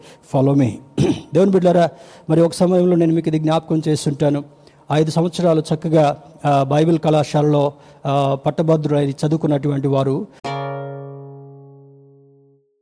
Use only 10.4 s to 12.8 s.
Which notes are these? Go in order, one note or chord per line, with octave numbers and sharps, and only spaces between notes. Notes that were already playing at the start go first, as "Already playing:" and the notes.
C#3 A#4 D5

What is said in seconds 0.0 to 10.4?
ఫాలో మీ దేవుని బిడ్డారా మరి ఒక సమయంలో నేను మీకు ఇది జ్ఞాపకం చేస్తుంటాను. ఐదు సంవత్సరాలు చక్కగా బైబిల్ కళాశాలలో ఆ, పట్టభద్రులై చదువుకున్నటువంటి వారు